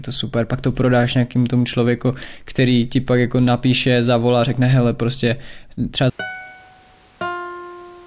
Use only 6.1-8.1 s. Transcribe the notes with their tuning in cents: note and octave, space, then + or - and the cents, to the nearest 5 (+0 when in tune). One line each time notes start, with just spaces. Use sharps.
F#5 +15
F4 +15